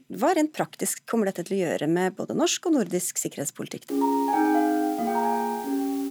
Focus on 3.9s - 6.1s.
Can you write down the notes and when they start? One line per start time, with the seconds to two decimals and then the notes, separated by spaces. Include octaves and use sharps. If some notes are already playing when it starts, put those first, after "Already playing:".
Already playing: C#4 F4 G#4
4.01 A#5
4.28 G#5
4.33 C4 D#4 G#4 G5
4.45 G5
4.55 F5
4.98 A#3 F4 G#4 F5
5.07 G5
5.15 A#5
5.23 G#5
5.32 G5
5.64 C#4 G4